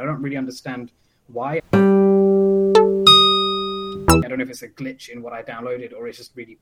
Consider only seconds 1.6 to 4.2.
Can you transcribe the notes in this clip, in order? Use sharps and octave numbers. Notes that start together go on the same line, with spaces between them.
G3
A4
D#6
E2 E6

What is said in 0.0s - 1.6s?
I don't really understand why.